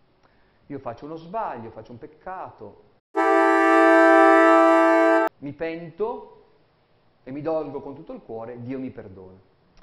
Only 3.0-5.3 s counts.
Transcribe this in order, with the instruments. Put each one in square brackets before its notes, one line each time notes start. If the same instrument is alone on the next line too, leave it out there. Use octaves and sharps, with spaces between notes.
[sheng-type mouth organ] E4 G4 A4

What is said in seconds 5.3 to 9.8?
mi pento e mi dolgo con tutto il cuore, Dio mi perdona.